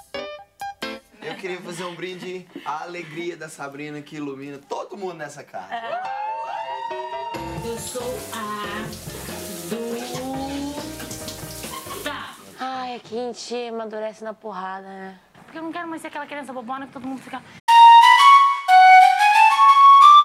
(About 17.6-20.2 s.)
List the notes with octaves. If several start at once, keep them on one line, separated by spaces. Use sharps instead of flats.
A#5
B5
C#6
F#5
G5
G#5
A5
C#6
C#6
D6